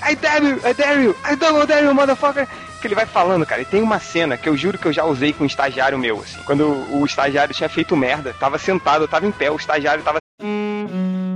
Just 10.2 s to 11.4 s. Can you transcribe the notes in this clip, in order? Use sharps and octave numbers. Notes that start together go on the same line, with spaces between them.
G#3
F#3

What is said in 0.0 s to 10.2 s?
I dare you, I dare you, I double dare you, motherfucker que ele vai falando, cara. E tem uma cena que eu juro que eu já usei com um estagiário meu, assim. Quando o estagiário tinha feito merda, tava sentado, eu tava em pé, o estagiário tava